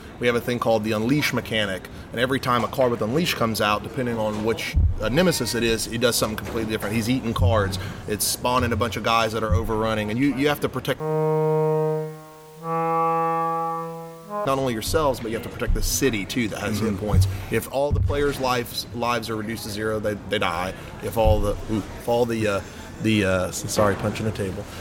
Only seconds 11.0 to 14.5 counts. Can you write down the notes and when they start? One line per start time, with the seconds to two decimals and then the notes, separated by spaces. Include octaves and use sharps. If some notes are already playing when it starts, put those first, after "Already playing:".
Already playing: D#3
12.58 E3
14.25 G#3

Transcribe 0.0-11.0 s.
we have a thing called the Unleash mechanic, and every time a card with Unleash comes out, depending on which uh, nemesis it is, he does something completely different. He's eating cards. It's spawning a bunch of guys that are overrunning, and you, you have to protect